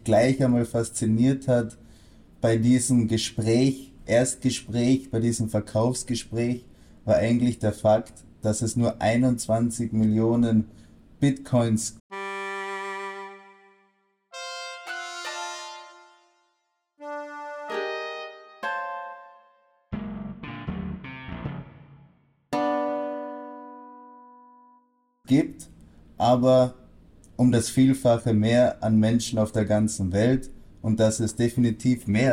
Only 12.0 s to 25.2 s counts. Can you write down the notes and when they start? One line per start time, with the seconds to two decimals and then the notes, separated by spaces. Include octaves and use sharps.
12.12 G3
14.33 C5 F5
14.87 F4 F#5 E6 F#6
15.25 D5 D#5 A5
17.00 D4
17.70 G4 G#4 A#4 D#5
18.63 C5 C#5 F5 A5
19.92 F#1 G#3 A#3
20.43 A#2 D3
20.67 G1 D#2 F#3 A3
21.04 C3
21.28 A#1 E2
21.44 G1 C#3 F3
22.53 B3 D4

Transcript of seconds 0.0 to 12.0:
gleich einmal fasziniert hat bei diesem Gespräch, Erstgespräch, bei diesem Verkaufsgespräch, war eigentlich der Fakt, dass es nur 21 Millionen Bitcoins